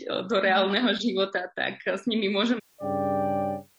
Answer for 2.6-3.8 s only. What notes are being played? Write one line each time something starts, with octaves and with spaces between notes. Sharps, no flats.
G2 C#3 D5 G5